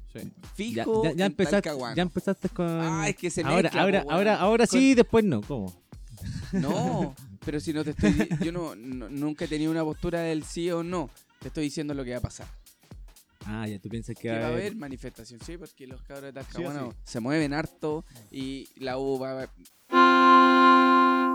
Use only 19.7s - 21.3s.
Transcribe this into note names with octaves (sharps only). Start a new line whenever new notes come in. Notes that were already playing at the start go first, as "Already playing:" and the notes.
C4 F4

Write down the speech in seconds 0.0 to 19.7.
Sí. Fijo ya- ya empezaste, Talcahuano. ya empezaste con. Ah, es que se ahora, mezcla, ahora, po, ahora, ahora sí, después no. ¿Cómo? No, pero si no te estoy... Yo no, no- nunca he tenido una postura del sí o no. Te estoy diciendo lo que va a pasar. Ah, ya tú piensas que Que va a haber manifestación, sí, porque los cabros de Talcahuano Sí se mueven harto y la U va,